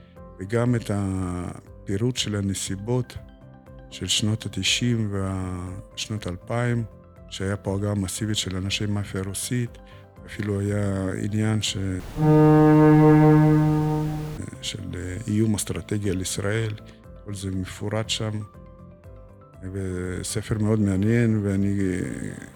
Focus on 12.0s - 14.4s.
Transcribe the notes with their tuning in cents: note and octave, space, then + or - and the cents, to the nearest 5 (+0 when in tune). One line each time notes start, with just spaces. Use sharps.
D#3 -30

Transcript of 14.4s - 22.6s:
של איום אסטרטגי על ישראל, כל זה מפורט שם. וספר מאוד מעניין, ואני